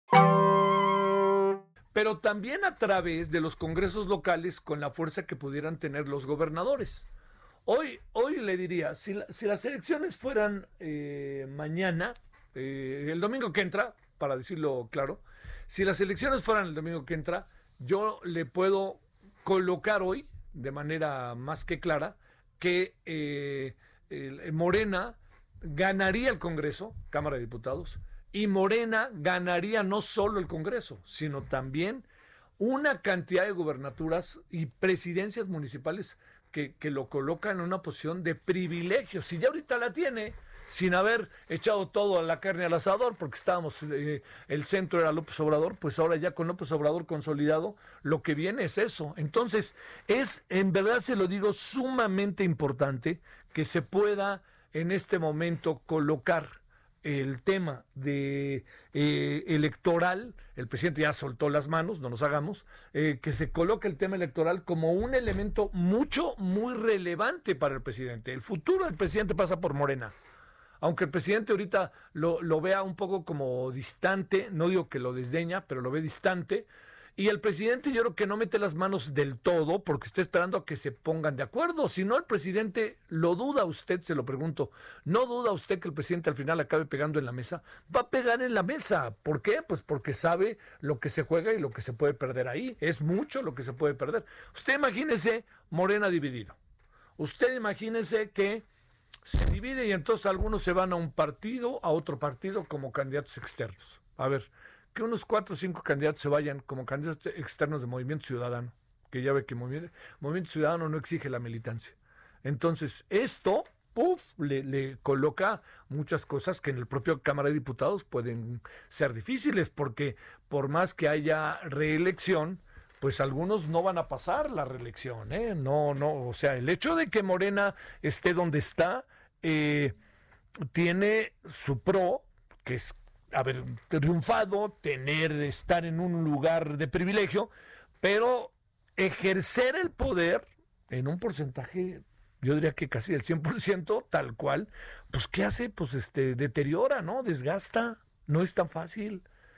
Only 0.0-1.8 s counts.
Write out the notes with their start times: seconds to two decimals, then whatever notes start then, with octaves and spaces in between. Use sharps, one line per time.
0.13 E3 G3 G5 C6 D6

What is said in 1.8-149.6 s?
pero también a través de los congresos locales con la fuerza que pudieran tener los gobernadores. Hoy, hoy le diría, si, las elecciones fueran eh, mañana, eh, el domingo que entra, para decirlo claro, si las elecciones fueran el domingo que entra, yo le puedo colocar hoy, de manera más que clara, que eh, Morena ganaría el Congreso, Cámara de Diputados, y Morena ganaría no solo el Congreso, sino también una cantidad de gubernaturas y presidencias municipales que, lo colocan en una posición de privilegio. Si ya ahorita la tiene, sin haber echado todo la carne al asador, porque estábamos, eh, el centro era López Obrador, pues ahora ya con López Obrador consolidado, lo que viene es eso. Entonces, es, en verdad se lo digo, sumamente importante que se pueda en este momento colocar el tema de eh, electoral, el presidente ya soltó las manos, no nos hagamos, eh, que se coloque el tema electoral como un elemento mucho, muy relevante para el presidente. El futuro del presidente pasa por Morena. Aunque el presidente ahorita lo, vea un poco como distante, no digo que lo desdeña, pero lo ve distante, y el presidente yo creo que no mete las manos del todo porque está esperando a que se pongan de acuerdo. Si no, el presidente lo duda usted, se lo pregunto. ¿No duda usted que el presidente al final acabe pegando en la mesa? Va a pegar en la mesa. ¿Por qué? Pues porque sabe lo que se juega y lo que se puede perder ahí. Es mucho lo que se puede perder. Usted imagínese Morena dividido. Usted imagínese que se divide y entonces algunos se van a un partido, a otro partido como candidatos externos. A ver, que unos cuatro o cinco candidatos se vayan como candidatos externos de Movimiento Ciudadano, que ya ve que Movimiento, Ciudadano no exige la militancia. Entonces, esto Le, le, coloca muchas cosas que en el propio Cámara de Diputados pueden ser difíciles, porque por más que haya reelección, pues algunos no van a pasar la reelección, ¿eh? No, no, o sea, el hecho de que Morena esté donde está, eh, tiene su pro, que es haber triunfado, tener, estar en un lugar de privilegio, pero ejercer el poder en un porcentaje, yo diría que casi el 100%, tal cual, pues ¿qué hace? Pues este, deteriora, ¿no? Desgasta, no es tan fácil.